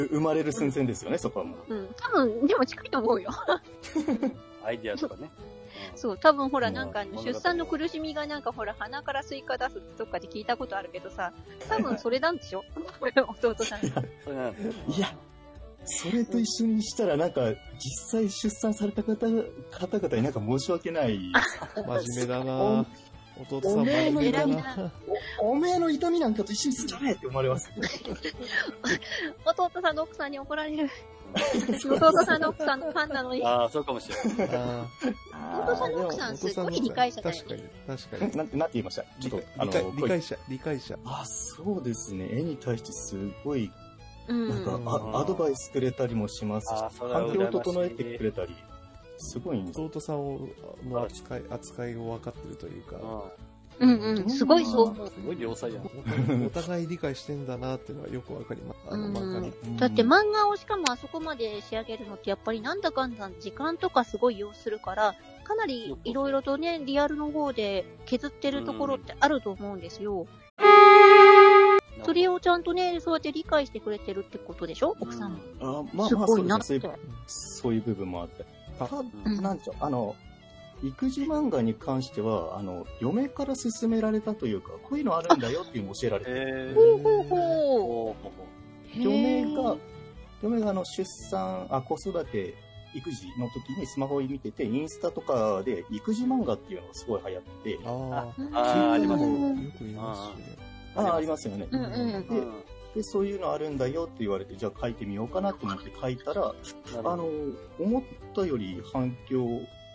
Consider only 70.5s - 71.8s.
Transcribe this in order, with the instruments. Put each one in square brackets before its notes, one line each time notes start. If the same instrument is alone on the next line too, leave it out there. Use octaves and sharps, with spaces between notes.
[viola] G4 G#4